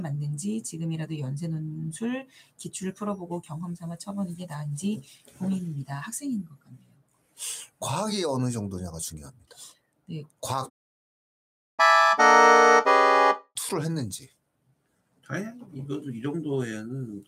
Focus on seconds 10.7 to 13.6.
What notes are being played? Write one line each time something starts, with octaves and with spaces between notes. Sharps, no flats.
E5 G#5 A5 B5 D6
A#3 D4 A4 A#4 D#5 F#5
C#4 G4 G#4 B4 D#5